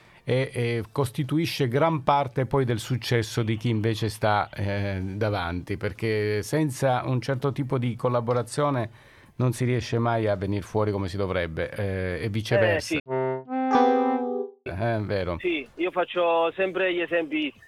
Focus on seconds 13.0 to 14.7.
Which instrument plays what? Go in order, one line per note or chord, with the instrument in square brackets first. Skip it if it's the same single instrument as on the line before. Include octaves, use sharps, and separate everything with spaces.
[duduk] C3
C4
[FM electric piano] B3 G4 G#4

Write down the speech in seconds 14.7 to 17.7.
eh, vero? Sì, io faccio sempre gli esempi